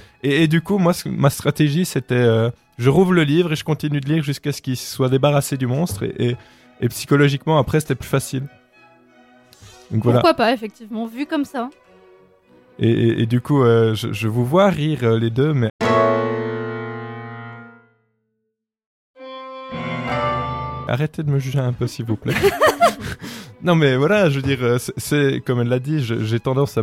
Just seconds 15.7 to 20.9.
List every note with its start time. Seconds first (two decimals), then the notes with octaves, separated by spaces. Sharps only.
15.81 A#2 A3 B3 C#5 E5
19.16 C4
19.72 B2 E3 A#3 F5
20.07 D#2 C3 C4 F#4 A4 B4 D5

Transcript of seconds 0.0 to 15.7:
Et, du coup, moi, ma stratégie, c'était, je rouvre le livre et je continue de lire jusqu'à ce qu'il soit débarrassé du monstre, et, et, et psychologiquement, après, c'était plus facile. Donc voilà. Pourquoi pas, effectivement, vu comme ça. Et, et- et du coup, euh, je, je vous vois rire euh, les deux, mais